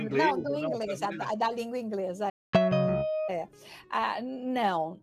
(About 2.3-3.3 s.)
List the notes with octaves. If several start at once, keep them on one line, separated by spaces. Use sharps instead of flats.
F#3 E5
C#3 D#5
C#2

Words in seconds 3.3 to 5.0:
é. Ah, não,